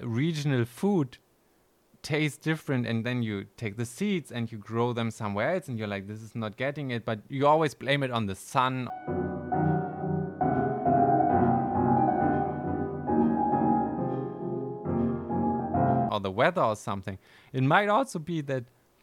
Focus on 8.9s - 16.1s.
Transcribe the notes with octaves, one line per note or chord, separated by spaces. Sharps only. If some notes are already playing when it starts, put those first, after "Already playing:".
Already playing: F#5
F2 D3 F#3 B3 D4
F#2 D#3 G3 F#5
F#2 D#3 G3
D2 C3 E3 G#3 B3 F#5
D2 C3 E3 G#3 B3 F5
G5
G5
F#5
C2 A#2 F#3 B3 G5
C2 A#2 F#3 B3 G#5
G5
G5
F#5
F2 D3 G3 B3
F2 D3 G3 B3
D#2 C#3 F#3 A#3 D#4 G#5
G#5
G5
D#2 C#3 F#3 A#3 D#4 G#5
C3 F3 G#3
C3 F3 G#3
F2 C3 F3 A#3
F2 C3 F3 A#3 G#5
G5
C2 C3 E3 A3 C4 F5